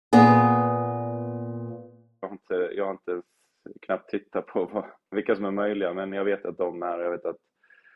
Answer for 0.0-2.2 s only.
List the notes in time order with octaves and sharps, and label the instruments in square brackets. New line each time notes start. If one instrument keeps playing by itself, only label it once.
[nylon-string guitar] A#2 B3 G#4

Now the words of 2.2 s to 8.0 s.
har inte, jag har inte knappt tittat på vad, vilka som är möjliga, men jag vet att de är, jag vet att